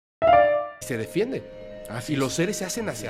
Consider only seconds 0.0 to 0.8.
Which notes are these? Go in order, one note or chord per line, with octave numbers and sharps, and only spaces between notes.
E5
F5
D5